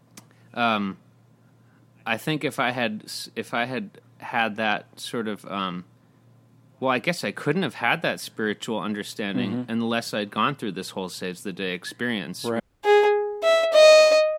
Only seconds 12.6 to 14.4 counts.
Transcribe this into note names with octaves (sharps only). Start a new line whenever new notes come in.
G#4
E5
D#5